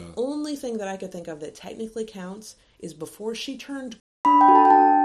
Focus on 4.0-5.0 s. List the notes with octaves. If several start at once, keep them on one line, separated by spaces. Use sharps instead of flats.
D4 B5
G5
F#4 A4
A5
G5
D4 A5